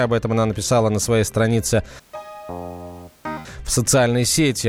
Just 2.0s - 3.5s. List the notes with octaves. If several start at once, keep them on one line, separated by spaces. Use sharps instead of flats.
D#5 G#5
F2
D#2 D#4